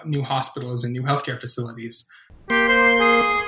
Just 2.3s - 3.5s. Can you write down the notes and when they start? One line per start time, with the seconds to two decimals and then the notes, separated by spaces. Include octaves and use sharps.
2.50 A#3 G4 C6
2.69 C5
3.00 G#4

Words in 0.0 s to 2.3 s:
new hospitals and new healthcare facilities